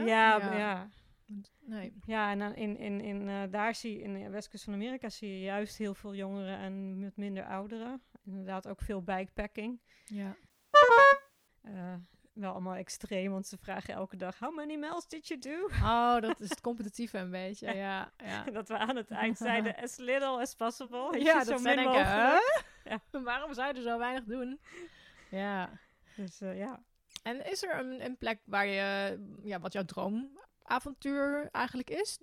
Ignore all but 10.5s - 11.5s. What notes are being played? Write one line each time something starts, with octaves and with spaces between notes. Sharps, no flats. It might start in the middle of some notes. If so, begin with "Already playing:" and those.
D5
B4
A#4
C#5